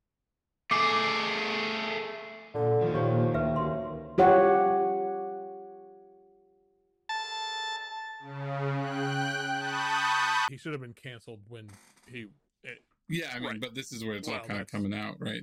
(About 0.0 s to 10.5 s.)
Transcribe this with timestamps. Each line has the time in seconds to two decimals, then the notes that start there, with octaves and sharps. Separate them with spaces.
0.71 A3 G#4 D6 C7
2.54 A#2 D3
2.81 D#3 F3 A#3
2.94 A#2 F3 G4 C#5
3.34 D2 B4 E5
3.56 F#2 C6
4.18 F4 G4 C#5 F#5
7.09 A5
8.19 C#3
8.76 G5 F#6
9.54 A5 B5 C#6 D#6 F#6 G6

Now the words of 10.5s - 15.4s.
He should have been canceled when he. It, yeah, I mean, right. but this is where it's all Well, kind of coming out, right?